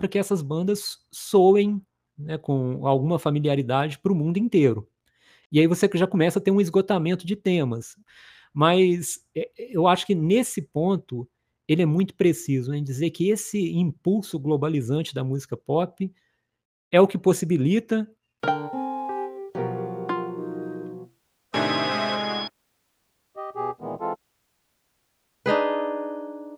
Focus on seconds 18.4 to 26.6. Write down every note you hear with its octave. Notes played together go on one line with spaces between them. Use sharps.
D3 A#4 G5
C4 G#5
G4
B2 F3 F#3 G4 A#4 F#5
F4
D#4
A2 C3 D#3 D4 C5 E5 G#5 D#6
G#3
F#4
G4 D#5
B2 G4 G#4
A#2 D#3 E3 G#3 B3
E3 G#3 C4 F4 A4
D4 D#4 G#4 B4